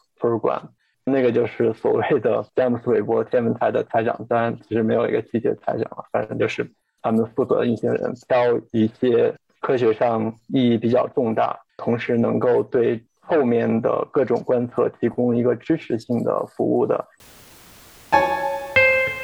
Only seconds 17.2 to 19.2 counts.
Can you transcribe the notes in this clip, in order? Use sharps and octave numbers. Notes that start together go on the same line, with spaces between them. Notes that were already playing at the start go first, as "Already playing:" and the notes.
C#5 G#5 A5
C5